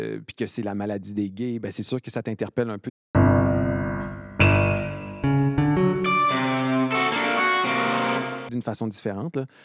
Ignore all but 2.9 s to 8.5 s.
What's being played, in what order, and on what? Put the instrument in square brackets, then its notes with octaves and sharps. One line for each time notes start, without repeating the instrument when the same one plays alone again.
[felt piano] G1 C2
G1 D#7 E7
[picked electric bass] C#3
D3
F#3
[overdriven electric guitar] D5
C3
F#4 A4
A#3 D4
F#4
C3 A#3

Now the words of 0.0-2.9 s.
puis que c'est la maladie des gays, ben, c'est sûr que ça t'interpelle un peu